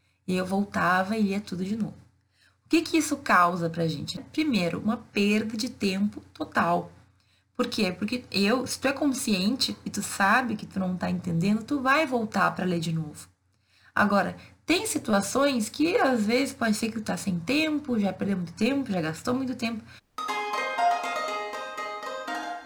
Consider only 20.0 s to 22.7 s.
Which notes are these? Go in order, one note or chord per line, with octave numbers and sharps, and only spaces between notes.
D#6
G#4 G#5 C6
C5 D#5 G#5 C6
G#4 F5 A#5
D#5 G#5
C5 D#5 F5
D#5
G#4
C5 D#5
G#4 D#5
C5 D#5
D#4 F5
G#5
F5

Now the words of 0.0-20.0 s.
E eu voltava e lia tudo de novo. O que, que isso causa pra gente? Primeiro, uma perda de tempo total. Por quê? Porque eu, se tu é consciente e tu sabe que tu não tá entendendo, tu vai voltar para ler de novo. Agora, tem situações que às vezes pode ser que tu tá sem tempo, já perdeu muito tempo, já gastou muito tempo,